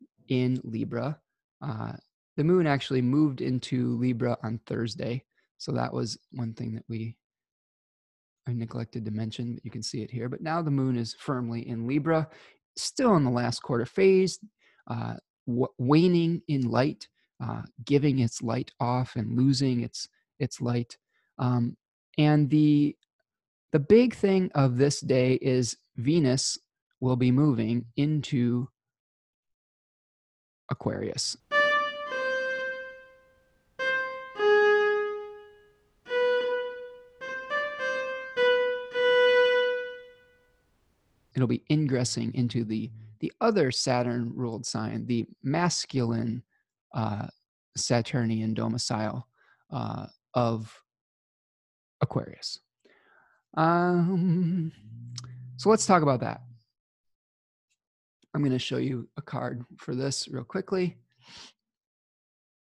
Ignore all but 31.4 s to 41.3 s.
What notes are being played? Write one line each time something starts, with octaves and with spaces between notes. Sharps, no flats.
D5
C5
C5
G#4
B4
C5
D5
C5
B4
B4